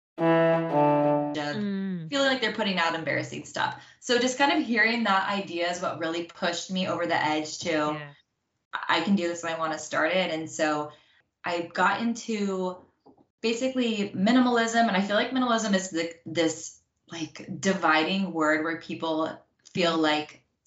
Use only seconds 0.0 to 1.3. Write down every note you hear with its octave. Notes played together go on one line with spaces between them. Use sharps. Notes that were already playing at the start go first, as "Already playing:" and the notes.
E3
D3